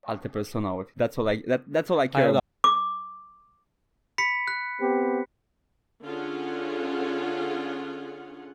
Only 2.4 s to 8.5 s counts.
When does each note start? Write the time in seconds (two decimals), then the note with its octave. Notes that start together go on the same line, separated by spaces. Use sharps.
2.64 D6
4.18 B5 B6 C#7
4.48 F#6
4.80 B3 C4 G4
6.04 D3 C#4 F4 G#4 F#5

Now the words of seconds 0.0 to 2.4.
Alte personauri. That's all I, that, that's all I care Aia, da.